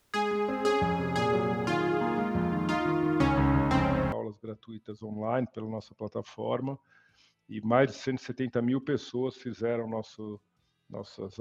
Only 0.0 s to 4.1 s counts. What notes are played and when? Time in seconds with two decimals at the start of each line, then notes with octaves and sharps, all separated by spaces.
0.14 G#3 G#4
0.31 G#3
0.48 C4
0.65 C#4 G#4
0.81 F2
0.99 C3
1.16 A#2 G#4
1.32 F#3
1.50 F#3
1.67 D#3 F4
1.84 D#3
2.01 A#3
2.17 G#3
2.35 F2
2.52 D#3
2.69 D#4 F4
2.85 D#3
3.03 D#3
3.20 C#2 C#4
3.37 C#2
3.54 C#2
3.70 F1 C4